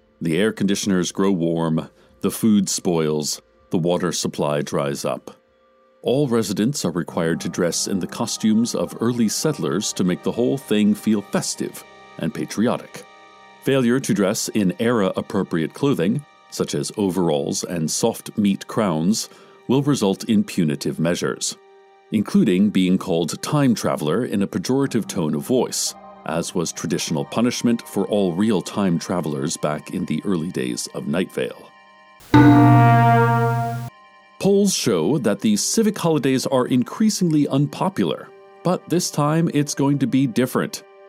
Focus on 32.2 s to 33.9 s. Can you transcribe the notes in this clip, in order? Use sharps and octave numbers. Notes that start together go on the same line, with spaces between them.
B2 A#3 D4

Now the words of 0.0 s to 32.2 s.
the air conditioners grow warm, the food spoils, the water supply dries up. All residents are required to dress in the costumes of early settlers to make the whole thing feel festive and patriotic. Failure to dress in era appropriate clothing, such as overalls and soft meat crowns, will result in punitive measures, including being called time traveler in a pejorative tone of voice, as was traditional punishment for all real time travelers back in the early days of Night Vale.